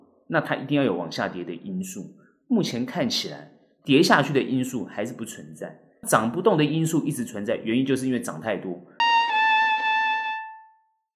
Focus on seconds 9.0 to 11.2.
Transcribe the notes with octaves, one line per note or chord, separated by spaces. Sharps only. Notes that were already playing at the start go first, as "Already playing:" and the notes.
Already playing: A#5
A5
A5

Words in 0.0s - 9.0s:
那它一定要有往下跌的因素。目前看起来，跌下去的因素还是不存在，涨不动的因素一直存在，原因就是因为涨太多。